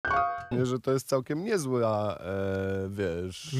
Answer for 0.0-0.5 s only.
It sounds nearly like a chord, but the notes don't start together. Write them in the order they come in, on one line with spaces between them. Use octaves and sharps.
G6 F#6 C#6 F5 D#6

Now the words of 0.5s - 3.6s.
Hmm. że to jest całkiem niezła, e, wiesz,